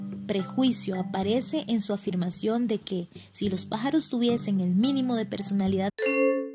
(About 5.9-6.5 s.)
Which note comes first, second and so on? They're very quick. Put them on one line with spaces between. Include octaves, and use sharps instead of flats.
A4 C5 C#4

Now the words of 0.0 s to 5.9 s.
prejuicio aparece en su afirmación de que si los pájaros tuviesen el mínimo de personalidad